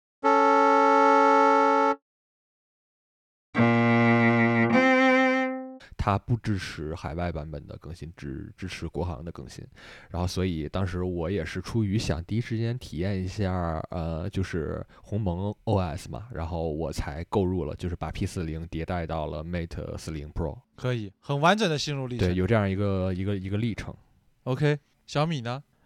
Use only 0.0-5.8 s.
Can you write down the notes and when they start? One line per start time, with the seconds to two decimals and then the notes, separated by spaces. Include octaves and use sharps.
0.24 C#4 A4
3.55 A#2
4.72 C4